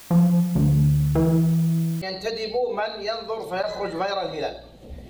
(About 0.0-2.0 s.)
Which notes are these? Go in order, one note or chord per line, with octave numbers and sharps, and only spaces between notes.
F3
D2
E3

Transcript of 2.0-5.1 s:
ينتدبوا من ينظر فيخرج غير الهلال